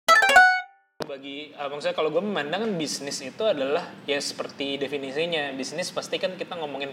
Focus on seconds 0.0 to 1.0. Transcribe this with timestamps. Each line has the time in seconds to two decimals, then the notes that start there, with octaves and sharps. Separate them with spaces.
0.08 E5
0.15 A5
0.22 G5
0.29 C#5
0.36 F#5